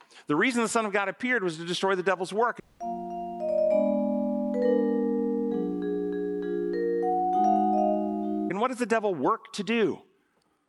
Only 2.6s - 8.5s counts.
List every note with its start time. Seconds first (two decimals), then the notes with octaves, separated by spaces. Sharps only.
2.80 F#3 A#3 F4 F5
3.10 F5
3.40 D#5
3.49 D5
3.58 D#5
3.71 G#3 B3 D4 D5
4.54 B4
4.62 G#3 B3 D4 A#4
5.51 F#3 D4 F4 G#4
5.82 G#4
6.13 G#4
6.42 F#3 D4 F4 G#4
6.73 A#4
7.03 F#5
7.33 G#3 D#4 F#4 F#5
7.44 F5
7.56 F#5
7.73 D#5
7.78 F5
8.23 G#3 D#4 F#4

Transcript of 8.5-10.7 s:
And what does the devil work to do?